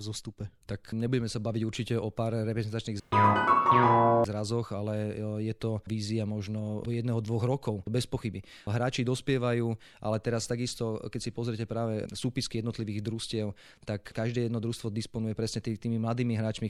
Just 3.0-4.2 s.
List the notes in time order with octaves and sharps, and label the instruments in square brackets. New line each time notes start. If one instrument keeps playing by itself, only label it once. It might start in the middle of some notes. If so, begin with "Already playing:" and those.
[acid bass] G#2 [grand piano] B5 D#6
[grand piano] B5 D#6
D#6 F#6
C#6 E6
A#5 C#6
[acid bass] B2
[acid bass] A#2 [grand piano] G#5 B5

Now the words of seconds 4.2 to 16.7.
zrazoch, ale e, je to vízia možno jedného, dvoch rokov, bez pochyby. Hráči dospievajú, ale teraz takisto, keď si pozriete práve súpisky jednotlivých družstiev, tak každé jedno družstvo disponuje presne tý, tými mladými hráčmi,